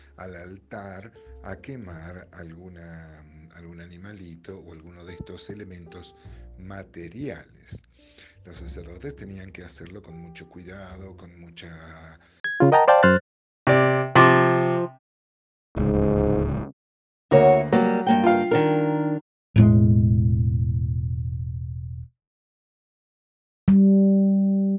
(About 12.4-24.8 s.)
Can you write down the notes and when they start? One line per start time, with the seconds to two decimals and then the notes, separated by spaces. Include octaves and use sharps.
12.44 G#6
12.60 C#3 F4
12.72 A#4 D#5 F#5 G5 A5 A#5
12.88 C5 D5 F5 G5 A5
13.03 F#2 C5 F6 F#6 A6
13.67 C3 D5
14.15 C3 F3 D6
15.77 D1 C#2 G#2
17.31 D2 A#3 E4 F#4 C#5
17.72 F#3 G3 A#3
18.06 G2 A#3 G5
18.24 F4 F5
18.51 D#3 D4 A#4
19.56 E1 A2 G#3
23.68 G3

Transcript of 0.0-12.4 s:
al altar a quemar alguna, algún animalito o alguno de estos elementos materiales. Los sacerdotes tenían que hacerlo con mucho cuidado, con mucha